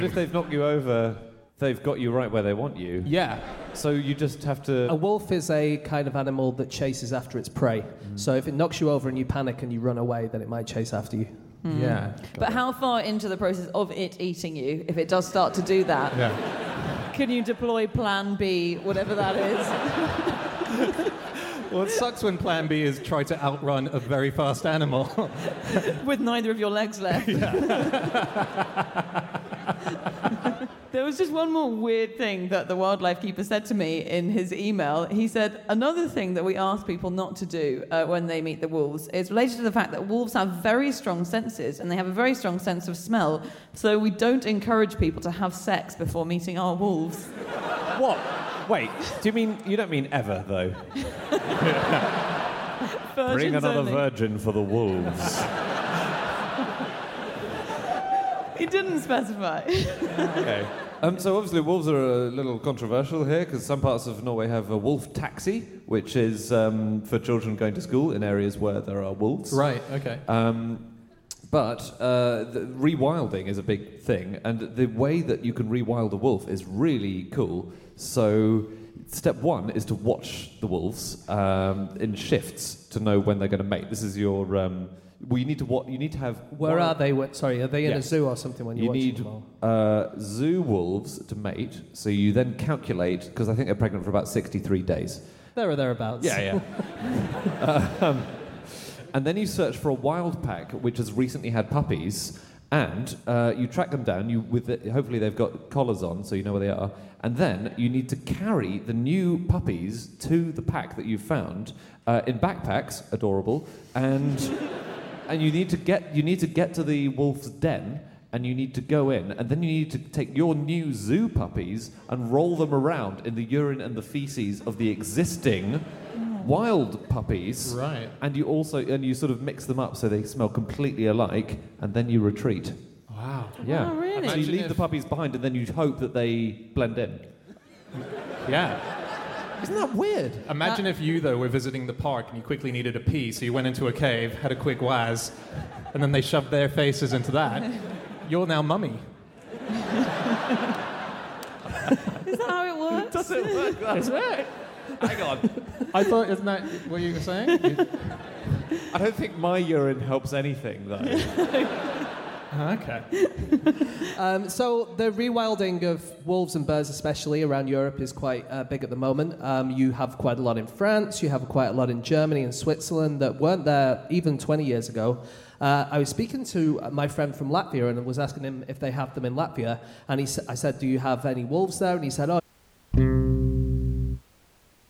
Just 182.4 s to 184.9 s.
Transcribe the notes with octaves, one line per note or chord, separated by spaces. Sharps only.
B1 C3